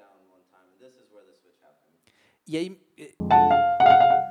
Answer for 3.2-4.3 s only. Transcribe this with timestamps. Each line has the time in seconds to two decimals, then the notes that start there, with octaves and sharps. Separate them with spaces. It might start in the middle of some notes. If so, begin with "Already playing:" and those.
Already playing: F2 D3 G#3
3.31 F#5 A5
3.51 F5
3.80 F#5
3.86 F5
3.90 F#5
4.00 F5
4.10 F#5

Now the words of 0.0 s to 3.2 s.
E aí eh,